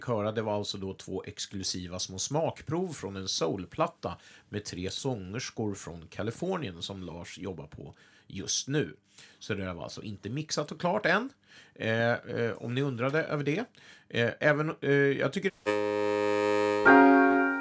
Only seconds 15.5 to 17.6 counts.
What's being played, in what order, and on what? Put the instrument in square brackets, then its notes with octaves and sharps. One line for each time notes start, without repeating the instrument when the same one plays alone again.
[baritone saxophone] G#2
[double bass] C#4 [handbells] F#4 G#4 F5 [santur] A#4 G5 A#5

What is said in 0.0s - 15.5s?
höra, det var alltså då två exklusiva små smakprov från en soulplatta med tre sångerskor från Kalifornien som Lars jobbar på just nu. Så det var alltså inte mixat och klart än, eh, eh, om ni undrade över det. Eh, även, eh, jag tycker